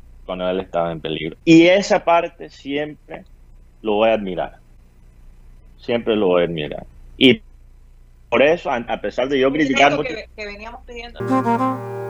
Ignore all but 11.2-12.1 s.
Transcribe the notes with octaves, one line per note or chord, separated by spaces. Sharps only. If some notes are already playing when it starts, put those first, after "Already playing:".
Already playing: A#2 G3
C4
A#3
C4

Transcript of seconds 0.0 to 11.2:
cuando él estaba en peligro. Y esa parte siempre lo voy a admirar. Siempre lo voy a admirar. Y por eso, a pesar de yo criticar es algo que, veníamos pidiendo.